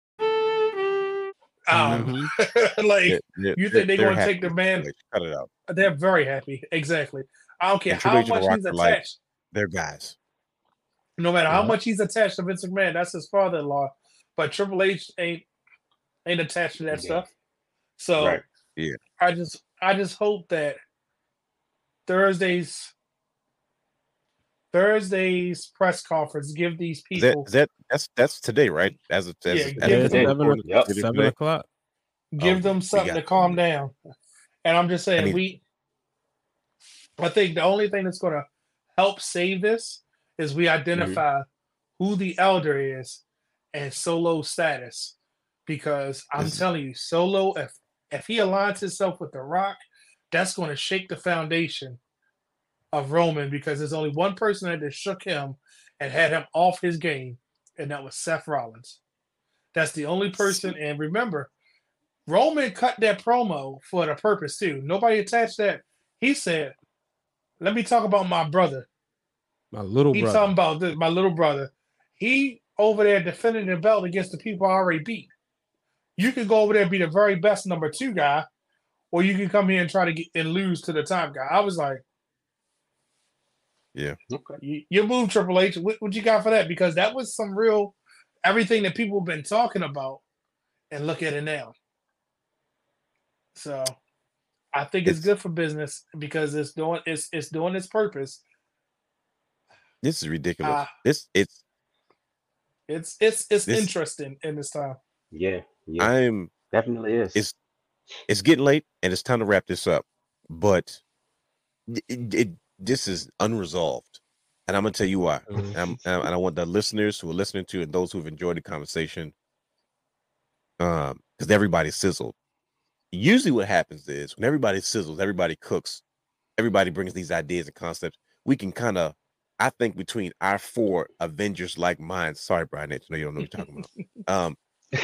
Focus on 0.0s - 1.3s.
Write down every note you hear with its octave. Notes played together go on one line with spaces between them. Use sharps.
A4
G4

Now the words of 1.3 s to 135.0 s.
Um, Mhm. like They're- they're- you think they're they're going to take the man? Cut it out. They're very happy. Exactly. I don't care how H and The much he's attached. They're guys. No matter how much he's attached to Vince McMahon, that's his father-in-law. But Triple H ain't ain't attached to that Yeah. stuff. So Right. Yeah. I just I just hope that Thursday's Thursday's press conference give these Is that, people that that's that's today, right? As of as, Yeah, as give Yeah, them- seven, Yep. seven o'clock. give Oh, them something to calm down. And I'm just saying I mean- we I think the only thing that's gonna help save this is we mm-hmm. identify who the elder is and solo status. Because I'm telling you, solo if if he aligns himself with the rock, that's gonna shake the foundation of Roman because there's only one person that just shook him and had him off his game, and that was Seth Rollins. That's the only person. And remember, Roman cut that promo for the purpose too. Nobody attached that. He said, "Let me talk about my brother." My little He's brother. talking about this, my little brother. He over there defending the belt against the people I already beat. You can go over there and be the very best number two guy, or you can come here and try to get and lose to the top guy. I was like, yeah, Okay. you, you move Triple H. What, what you got for that? Because that was some real everything that people have been talking about, and look at it now. So, I think it's, It's- good for business because it's doing it's it's doing its purpose. This is ridiculous. Ah. this it's It's it's it's This- interesting in this time. Yeah. Yeah. I'm definitely is. it's- it's getting late and it's time to wrap this up. But it, it, it- this is unresolved, and I'm gonna tell you why. Mhm. And, I'm- and I want the listeners who are listening to and those who've enjoyed the conversation, um, because everybody's sizzled. Usually, what happens is when everybody sizzles, everybody cooks, everybody brings these ideas and concepts. We can kind of, I think, between our four Avengers like minds. Sorry, Brian, I know you don't know what you're talking about. Um,